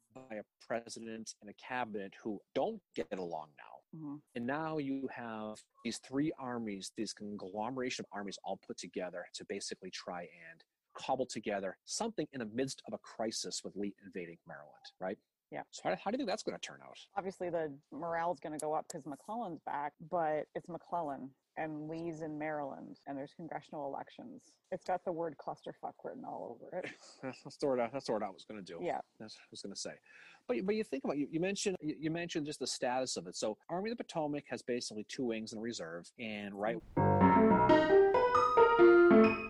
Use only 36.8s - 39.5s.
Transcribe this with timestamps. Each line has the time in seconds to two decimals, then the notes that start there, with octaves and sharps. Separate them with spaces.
36.97 G1
37.21 F#2
37.36 A3
37.50 B1
37.69 D#4
37.90 G4
38.14 B4
38.35 D#6
38.57 A#4
38.79 F4
39.11 A3
39.24 D#7